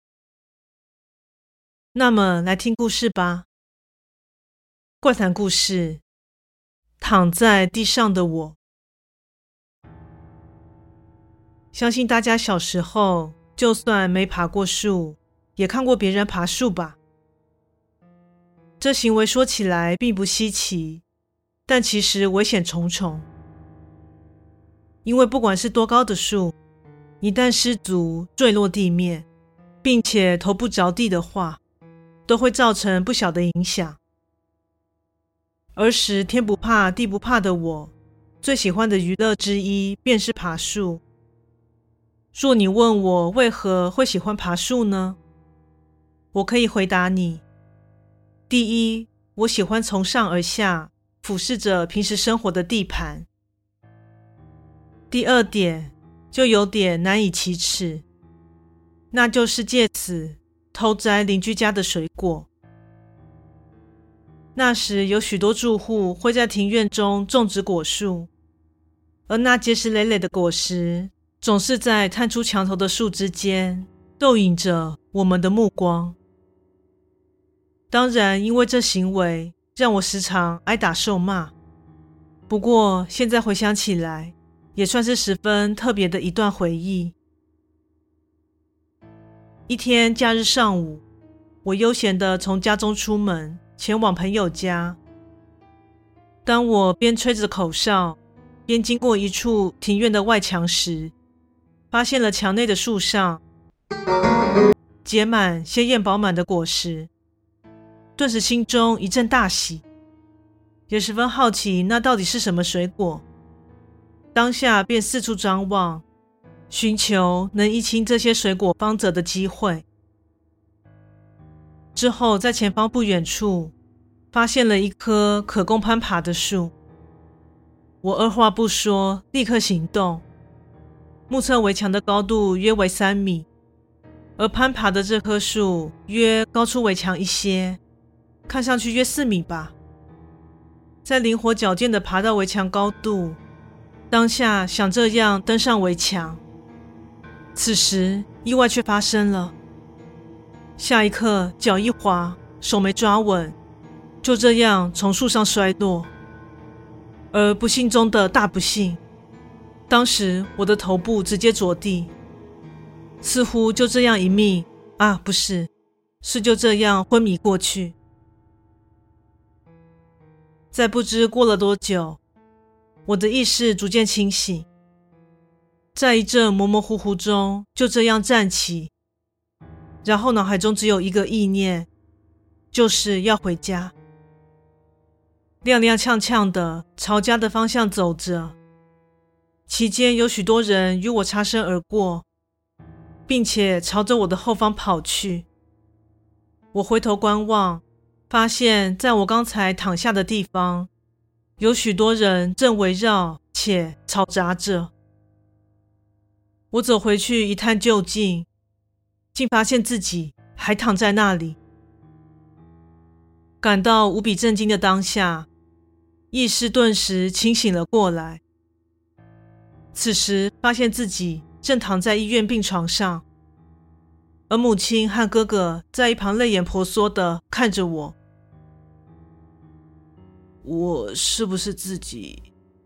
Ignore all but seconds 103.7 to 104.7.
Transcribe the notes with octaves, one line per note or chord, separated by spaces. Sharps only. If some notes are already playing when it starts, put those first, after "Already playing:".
G4
F#3 A#4 D6
A#3 D4 A#4 B4 C#5
G3 C#4
G3 G#3 B3 C#4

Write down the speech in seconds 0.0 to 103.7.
那么，来听故事吧。怪谈故事：躺在地上的我。相信大家小时候，就算没爬过树，也看过别人爬树吧？这行为说起来并不稀奇，但其实危险重重。因为不管是多高的树，一旦失足坠落地面，并且头部着地的话，都会造成不小的影响。儿时天不怕地不怕的我，最喜欢的娱乐之一便是爬树。若你问我为何会喜欢爬树呢？我可以回答你：第一，我喜欢从上而下俯视着平时生活的地盘；第二点就有点难以启齿，那就是借此偷摘邻居家的水果。那时有许多住户会在庭院中种植果树，而那结实累累的果实。总是在探出墙头的树枝间逗引着我们的目光。当然，因为这行为让我时常挨打受骂。不过现在回想起来，也算是十分特别的一段回忆。一天假日上午，我悠闲的从家中出门，前往朋友家。当我边吹着口哨，边经过一处庭院的外墙时，发现了墙内的树上